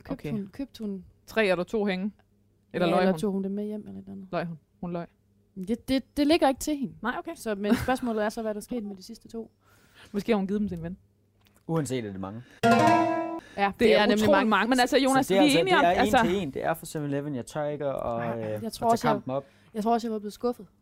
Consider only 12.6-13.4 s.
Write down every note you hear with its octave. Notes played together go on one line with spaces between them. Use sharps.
A#3
C4
D#4
E4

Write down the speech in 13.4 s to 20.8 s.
Ja, det, Det, er, er nemlig mange. mange. Men altså, Jonas, så vi det er, er altså, enige det om... er en Altså, til en. Det er for 7-Eleven. Jeg tør ikke at, Nej, øh, jeg at tror tage også, jeg- kampen op. Jeg tror også, jeg var blevet skuffet.